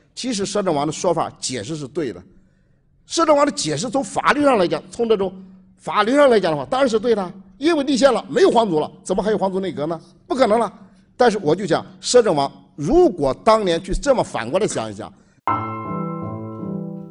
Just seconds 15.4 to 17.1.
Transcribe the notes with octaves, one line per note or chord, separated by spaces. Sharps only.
A2 C6 E6
E3 G3
A2
E3 G3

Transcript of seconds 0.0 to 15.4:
其实摄政王的说法解释是对的。摄政王的解释从法律上来讲，从这种法律上来讲的话，当然是对的。因为立宪了，没有皇族了，怎么还有皇族内阁呢？不可能了。但是我就讲摄政王。如果当年去这么反过来想一想，